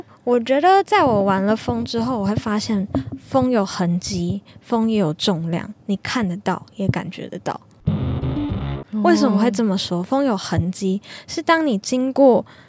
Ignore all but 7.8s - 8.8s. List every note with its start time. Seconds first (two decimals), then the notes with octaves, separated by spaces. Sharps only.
7.87 G2 D3 E3 G#3
7.99 E2 G#2 C3
8.21 D#1 D#2 C3
8.36 G#1 D4
8.49 F1 A#1 G2
8.61 C#2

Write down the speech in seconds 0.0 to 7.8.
我觉得在我玩了风之后，我会发现风有痕迹，风也有重量，你看得到，也感觉得到。